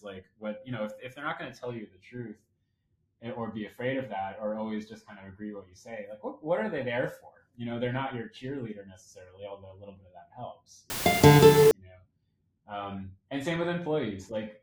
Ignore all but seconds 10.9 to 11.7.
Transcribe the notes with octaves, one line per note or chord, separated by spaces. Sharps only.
F5
D3
A4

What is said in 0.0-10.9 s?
like what you know if, if they're not going to tell you the truth eh, or be afraid of that or always just kind of agree what you say like what, what are they there for you know they're not your cheerleader necessarily although a little bit of that helps